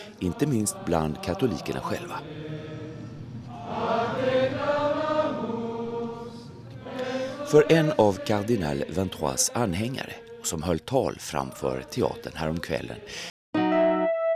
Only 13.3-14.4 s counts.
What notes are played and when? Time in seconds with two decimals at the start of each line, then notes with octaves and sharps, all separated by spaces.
13.54 F#3 D#4
13.71 E5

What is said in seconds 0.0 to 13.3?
inte minst bland katolikerna själva. För en av kardinal 23 anhängare, som höll tal framför teatern häromkvällen,